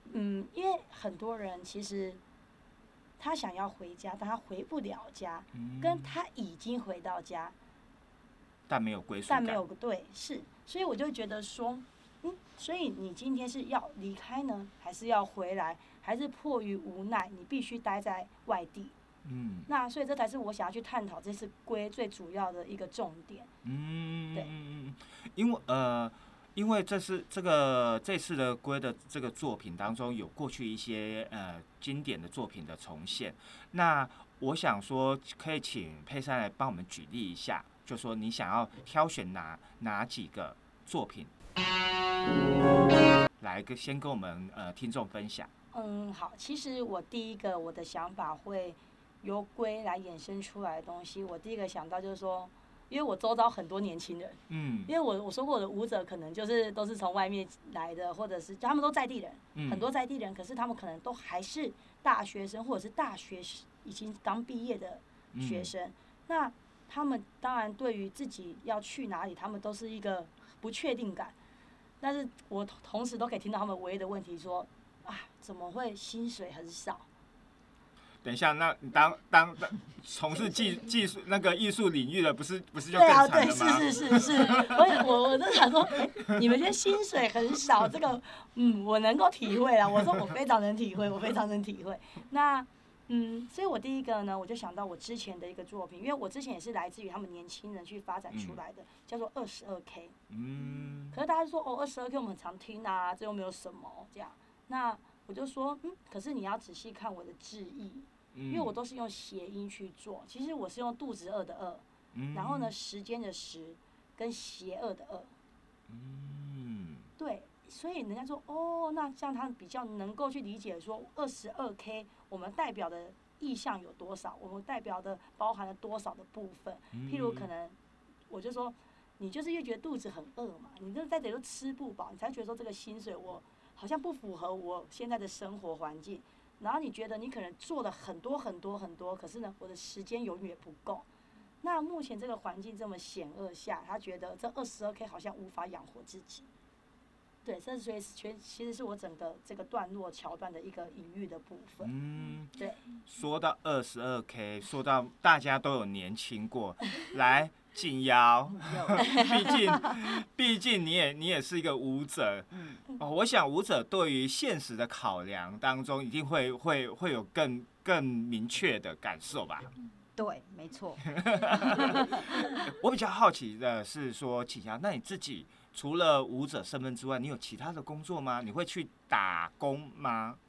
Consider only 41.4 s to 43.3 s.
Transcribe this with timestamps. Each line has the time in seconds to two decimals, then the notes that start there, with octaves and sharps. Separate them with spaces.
41.57 F#3
42.26 A#1 C#3
42.60 G3 F4 C#5
42.91 C#4 D#4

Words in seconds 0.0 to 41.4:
嗯，因为很多人其实他想要回家，但他回不了家，嗯跟他已经回到家，但没有归属感，但没有对是，所以我就觉得说，嗯，所以你今天是要离开呢，还是要回来，还是迫于无奈，你必须待在外地？嗯那所以这才是我想要去探讨这次归最主要的一个重点。嗯，对因为呃，因为这是这个这次的龟的这个作品当中有过去一些呃经典的作品的重现，那我想说可以请佩珊来帮我们举例一下，就说你想要挑选哪哪几个作品